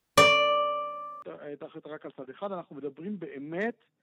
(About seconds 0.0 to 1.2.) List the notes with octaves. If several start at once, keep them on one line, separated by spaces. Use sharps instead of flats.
D5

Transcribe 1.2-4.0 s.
את האחריות רק על צד אחד, אנחנו מדברים באמת